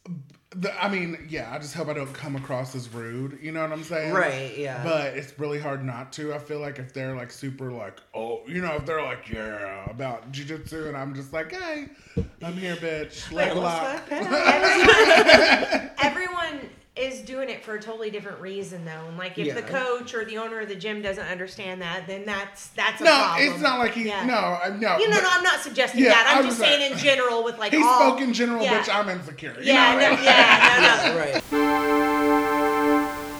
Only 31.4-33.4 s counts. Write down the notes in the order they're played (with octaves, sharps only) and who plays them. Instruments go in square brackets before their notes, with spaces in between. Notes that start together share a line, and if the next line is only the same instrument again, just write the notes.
[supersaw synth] D4 A4 G5 C6